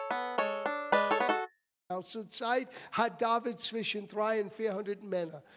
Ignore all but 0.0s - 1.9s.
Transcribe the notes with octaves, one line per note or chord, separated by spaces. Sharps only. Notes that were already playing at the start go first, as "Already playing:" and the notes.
Already playing: A4 C#5
B3
G#3 A4 C#5
D4
G#3 B4 D5
A4 C#5
B3
F#4 A4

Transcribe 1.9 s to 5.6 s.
Aus zur Zeit hat David zwischen 300 und 400 Männer,